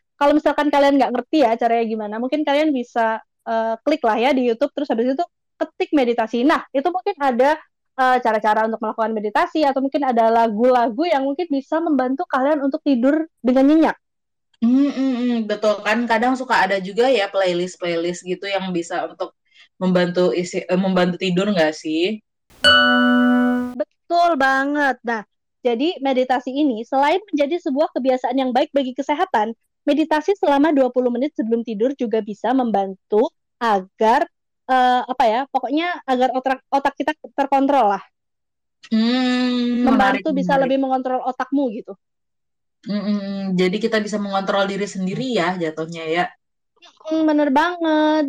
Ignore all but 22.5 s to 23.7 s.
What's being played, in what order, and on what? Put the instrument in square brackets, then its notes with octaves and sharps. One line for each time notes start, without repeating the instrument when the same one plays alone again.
[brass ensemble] B3 [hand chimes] D5 E6 [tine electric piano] F#6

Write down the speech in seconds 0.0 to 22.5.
kalau misalkan kalian nggak ngerti ya caranya gimana, mungkin kalian bisa eh, klik lah ya di YouTube, terus habis itu ketik meditasi. Nah, itu mungkin ada eh, cara-cara untuk melakukan meditasi, atau mungkin ada lagu-lagu yang mungkin bisa membantu kalian untuk tidur dengan nyenyak. Mm, betul kan kadang suka ada juga ya playlist playlist gitu yang bisa untuk membantu isi membantu tidur nggak sih?